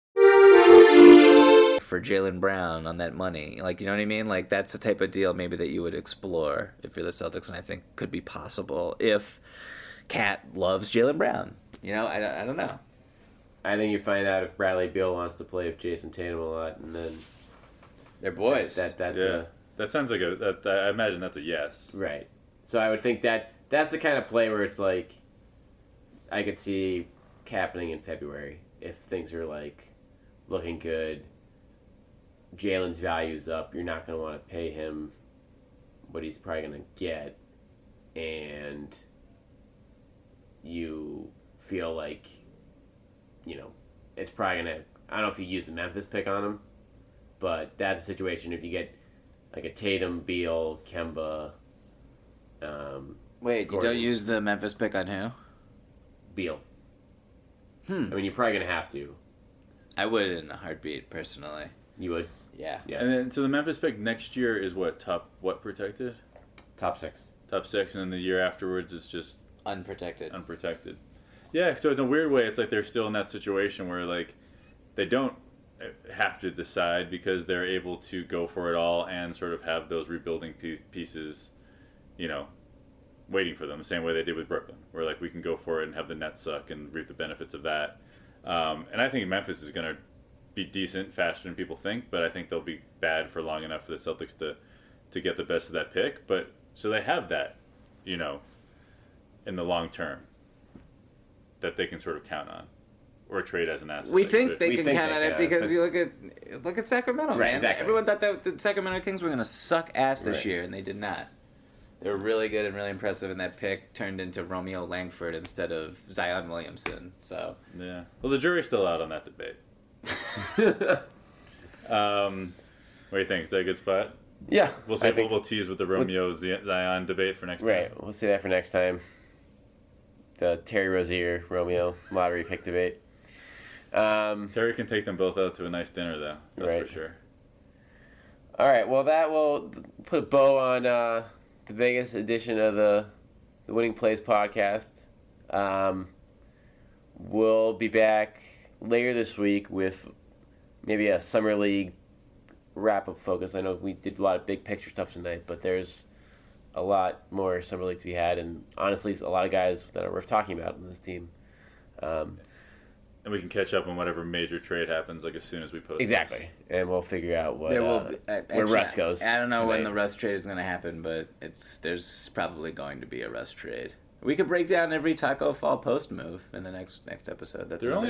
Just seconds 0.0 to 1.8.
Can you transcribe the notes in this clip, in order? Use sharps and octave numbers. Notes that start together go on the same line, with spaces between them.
G4 A#4
F4 A4
D4 F4
A4 C5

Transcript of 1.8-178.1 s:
for Jaylen Brown on that money. Like, you know what I mean? Like, that's the type of deal maybe that you would explore if you're the Celtics, and I think could be possible if KAT loves Jaylen Brown. You know, I, I don't know. I think you find out if Bradley Beal wants to play with Jayson Tatum a lot, and then They're boys. that that's yeah. a, that sounds like a. That, that- I imagine that's a yes. Right. So I would think that that's the kind of play where it's like I could see happening in February if things are like looking good. Jaylen's value's up. You're not going to want to pay him what he's probably going to get, and you feel like you know it's probably going to. I don't know if you use the Memphis pick on him, but that's a situation if you get like a Tatum, Beal, Kemba. Um, Wait, you don't use the Memphis pick on who? Beal. Hmm. I mean, you're probably gonna have to. I would in a heartbeat, personally. You would. Yeah. Yeah. And then so the Memphis pick next year is what top what protected Top six. top six, and then the year afterwards is just Unprotected. unprotected. Yeah, so it's a weird way. It's like they're still in that situation where like they don't uh, have to decide because they're able to go for it all and sort of have those rebuilding pieces, you know, waiting for them. The same way they did with Brooklyn, where like we can go for it and have the net suck and reap the benefits of that. Um, and I think Memphis is going to be decent faster than people think, but I think they'll be bad for long enough for the Celtics to to get the best of that pick. But so they have that, you know, in the long term that they can sort of count on or trade as an asset. We like think they We can think count on it because you look at look at Sacramento, Right, man. exactly. Everyone thought that the Sacramento Kings were going to suck ass this Right. year, and they did not. They were really good and really impressive, and that pick turned into Romeo Langford instead of Zion Williamson. So Yeah. Well, the jury's still out on that debate. um, what do you think? Is that a good spot? Yeah, We'll say think- we'll, we'll tease with the Romeo Z- Zion debate for next Right, time. we'll see that for next time. The Terry Rozier Romeo lottery pick debate. Um, Terry can take them both out to a nice dinner, though. That's Right. for sure. all right, well that will put a bow on uh, the Vegas edition of the, the Winning Plays podcast. Um, we'll be back later this week with maybe a summer league wrap up focus. I know we did a lot of big picture stuff tonight, but there's a lot more summer league to be had, and honestly, a lot of guys that are worth talking about in this team. Um, And we can catch up on whatever major trade happens, like as soon as we post. this. exactly, and we'll figure out what there will uh, be, uh, where Russ goes. I don't know when the Russ trade is going to happen, but it's there's probably going to be a Russ trade. We could break down every Taco Fall post move in the next next episode. That's There are only